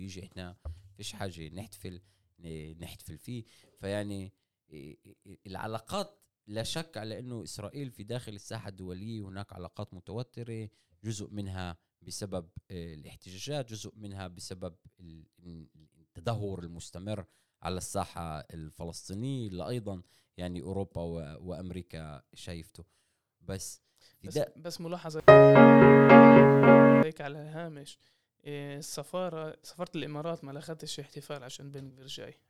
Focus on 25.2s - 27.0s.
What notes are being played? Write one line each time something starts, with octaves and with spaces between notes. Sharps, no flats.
C#3 D#5
A#3 C#4
C#3
A#3 C#4
C#3
A#3 C#4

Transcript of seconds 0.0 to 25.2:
يجي إحنا فيش حاجة نحتفل نحتفل فيه. فيعني العلاقات لا شك على إنه إسرائيل في داخل الساحة الدولية هناك علاقات متوترة جزء منها بسبب آه، الاحتجاجات جزء منها بسبب التدهور المستمر على الساحة الفلسطينية اللي أيضا يعني أوروبا وأمريكا شايفته. بس بس, بس ملاحظة